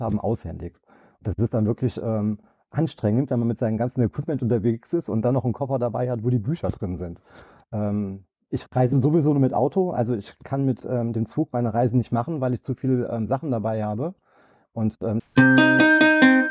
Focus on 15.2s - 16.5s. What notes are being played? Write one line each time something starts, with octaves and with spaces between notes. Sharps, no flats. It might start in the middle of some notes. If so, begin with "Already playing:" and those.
C3 G6
D#4
D#4
D#4
C4